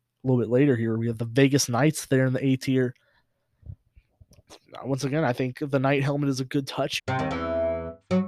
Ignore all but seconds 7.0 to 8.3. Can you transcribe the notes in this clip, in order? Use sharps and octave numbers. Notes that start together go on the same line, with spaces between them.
C3
D#2 D#3
E2 E3
F#3